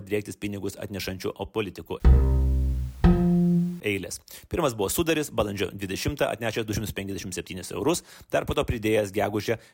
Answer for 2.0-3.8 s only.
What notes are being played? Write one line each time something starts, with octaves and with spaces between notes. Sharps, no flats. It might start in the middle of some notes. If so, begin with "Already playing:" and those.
C2
F3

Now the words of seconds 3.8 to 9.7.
eilės. Pirmas buvo sudaris, balandžio 20 atnešęs 257 eurus, dar po to pridėjęs gegužę